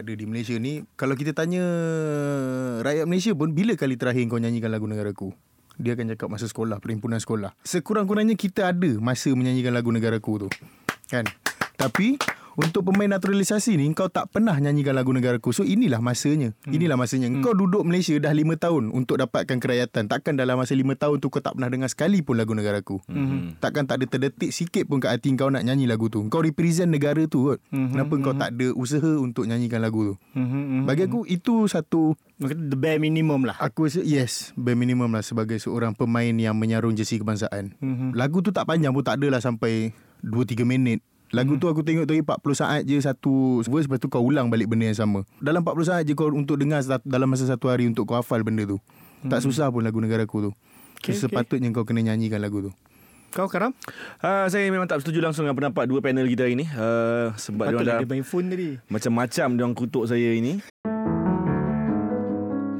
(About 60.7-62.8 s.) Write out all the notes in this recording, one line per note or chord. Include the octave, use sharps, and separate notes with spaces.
A3
E2
F#3
D2
A3
G#2
B3
G#2
C#4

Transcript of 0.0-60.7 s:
ada di Malaysia ni kalau kita tanya rakyat Malaysia pun bila kali terakhir kau nyanyikan lagu negaraku? Dia akan cakap masa sekolah perhimpunan sekolah. Sekurang-kurangnya kita ada masa menyanyikan lagu negaraku tu kan tapi untuk pemain naturalisasi ni kau tak pernah nyanyikan lagu negaraku. So inilah masanya. Hmm. inilah masanya. Kau duduk Malaysia dah 5 tahun untuk dapatkan kerakyatan. Takkan dalam masa 5 tahun tu kau tak pernah dengar sekali pun lagu negaraku. Hmm. takkan tak ada terdetik sikit pun kat hati kau nak nyanyi lagu tu. Kau represent negara tu kot. Hmm. kenapa kau tak ada usaha untuk nyanyikan lagu tu? Bagi aku itu satu the bare minimum lah. Aku rasa yes Bare minimum lah Sebagai seorang pemain Yang menyarung jersey kebangsaan. Lagu tu tak panjang pun Tak adalah sampai 2-3 minit Lagu tu aku tengok tadi 40 saat je Satu verse Lepas tu kau ulang balik benda yang sama. Dalam 40 saat je kau Untuk dengar Dalam masa satu hari Untuk kau hafal benda tu. Tak susah pun lagu negaraku tu. Okay, okay, Sepatutnya kau kena nyanyikan lagu tu. Kau Karam? Uh, saya memang tak setuju langsung dengan pendapat dua panel kita hari ni. Uh, sebab dia dia main phone tadi. macam-macam dia orang kutuk saya ini.